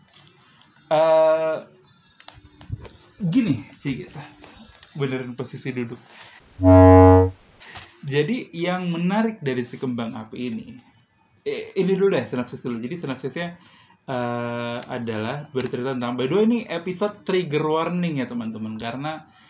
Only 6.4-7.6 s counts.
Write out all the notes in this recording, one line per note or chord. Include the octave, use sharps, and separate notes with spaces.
F#2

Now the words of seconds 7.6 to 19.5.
Jadi yang menarik dari si kembang api ini eh, ini dulu deh sinopsis dulu. Jadi sinopsisnya uh, adalah bercerita tentang by the way ini episode trigger warning ya teman-teman karena